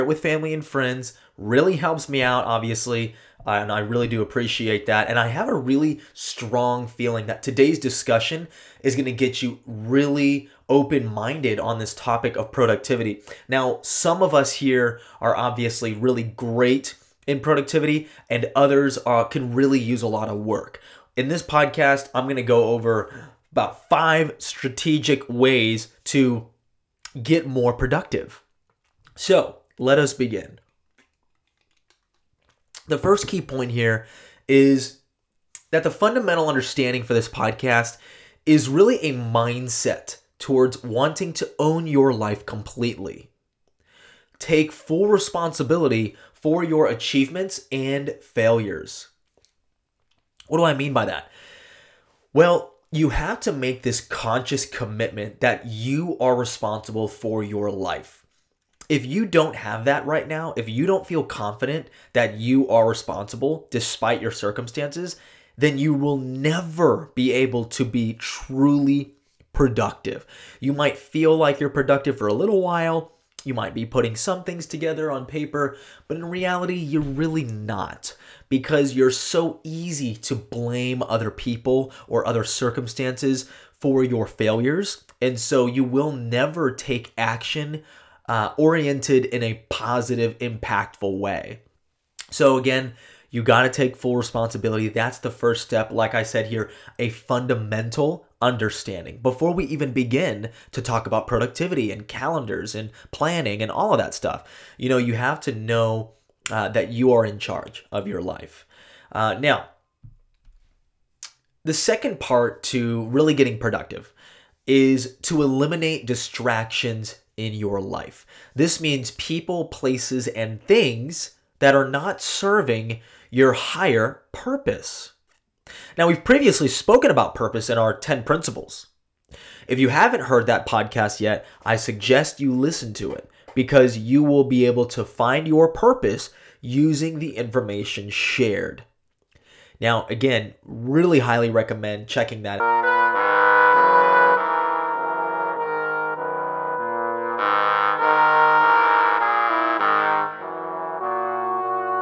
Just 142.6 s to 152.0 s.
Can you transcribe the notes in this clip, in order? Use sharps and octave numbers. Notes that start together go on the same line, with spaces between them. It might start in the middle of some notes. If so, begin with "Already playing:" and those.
Already playing: A#2 A#4
B4
G#2 D#3 B4
F#2 C#3 E3
G#2 E3 A#4
F#2 C#3 E3
G#2 D#3 A#4
F#2 D#3 B4
A#2
G#2 D#3
G#2 D#3 A#4
G#2 E3
A#2 G#4
E4
G#2 D#3
F#2 E3
A#2 F#4
A#2